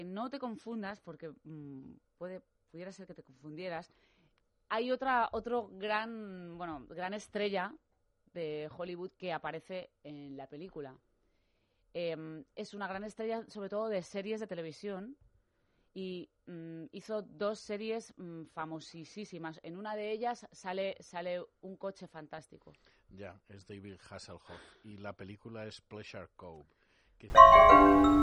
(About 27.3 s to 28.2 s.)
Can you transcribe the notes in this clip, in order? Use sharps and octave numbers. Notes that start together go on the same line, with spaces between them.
C#5 E5 F5 C6 C#6
G#4 D5 E5 G5 C6
D4 G4 B4 F5
D4
E6